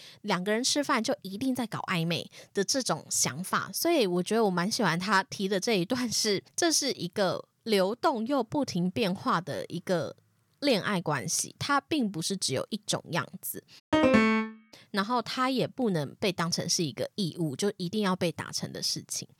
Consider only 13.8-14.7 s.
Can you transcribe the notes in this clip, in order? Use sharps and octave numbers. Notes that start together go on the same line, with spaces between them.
D#4
C4
A3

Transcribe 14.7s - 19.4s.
然后它也不能被当成是一个义务，就一定要被达成的事情。